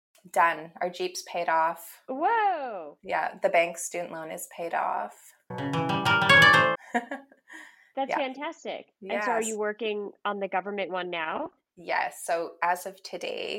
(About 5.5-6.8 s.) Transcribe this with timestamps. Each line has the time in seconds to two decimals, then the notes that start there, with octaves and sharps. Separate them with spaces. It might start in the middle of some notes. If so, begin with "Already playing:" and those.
Already playing: B2 F#3
5.58 C#3
5.73 E3
5.89 G3
6.05 G3 A#4
6.22 G3
6.29 C#5
6.37 E3
6.42 D5
6.53 A3 C5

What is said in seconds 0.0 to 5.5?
Done. Our Jeep's paid off. Whoa. Yeah, the bank student loan is paid off.